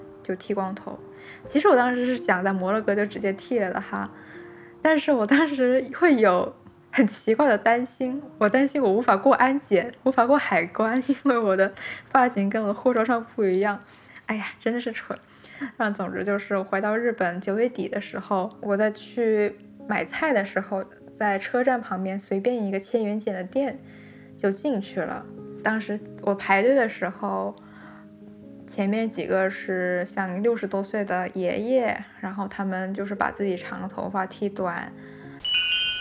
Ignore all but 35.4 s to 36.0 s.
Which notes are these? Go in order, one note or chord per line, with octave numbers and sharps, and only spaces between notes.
F#7
F#6 D#7 F7
F7 G7
F#6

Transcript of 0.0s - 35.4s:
就剃光头。其实我当时是想在摩洛哥就直接剃了的哈，但是我当时会有。很奇怪的担心，我担心我无法过安检，无法过海关， 因为我的发型跟我的护照上不一样。哎呀，真的是蠢。但总之就是回到日本九月底的时候，我在去买菜的时候，在车站旁边随便一个千元剪的店就进去了。当时我排队的时候，前面几个是像六十多岁的爷爷，然后他们就是把自己长的头发剃短。